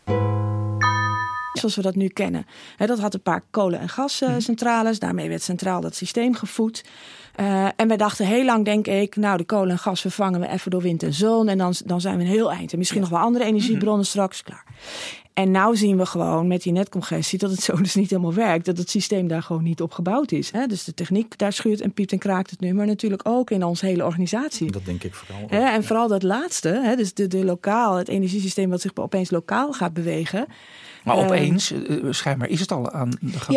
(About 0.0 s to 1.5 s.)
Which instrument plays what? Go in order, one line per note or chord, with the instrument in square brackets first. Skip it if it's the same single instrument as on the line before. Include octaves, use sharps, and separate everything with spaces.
[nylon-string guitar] G#2 E4 B4
[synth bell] B5 D#6 A6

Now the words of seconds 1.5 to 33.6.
zoals we dat nu kennen. dat had een paar kolen- en gascentrales, daarmee werd centraal dat systeem gevoed. Uh, en wij dachten heel lang, denk ik, nou, de kolen en gas vervangen we even door wind en zon. En dan, dan zijn we een heel eind. En misschien nog wel andere energiebronnen mm-hmm. straks klaar. En nou zien we gewoon met die netcongestie dat het zo dus niet helemaal werkt. Dat het systeem daar gewoon niet op gebouwd is. Hè? Dus de techniek, daar schuurt en piept en kraakt het nu. Maar natuurlijk ook in onze hele organisatie. Dat denk ik vooral. Hè? En vooral dat laatste, hè? dus de, de lokaal, het energiesysteem wat zich opeens lokaal gaat bewegen. Maar opeens, uh, schijnbaar is het al aan de gang.